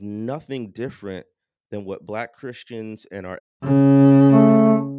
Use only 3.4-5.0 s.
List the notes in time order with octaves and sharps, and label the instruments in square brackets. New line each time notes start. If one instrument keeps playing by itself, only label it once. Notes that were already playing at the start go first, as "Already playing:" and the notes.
[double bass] C#3
[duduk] A3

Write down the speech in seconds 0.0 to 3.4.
nothing different than what Black Christians and our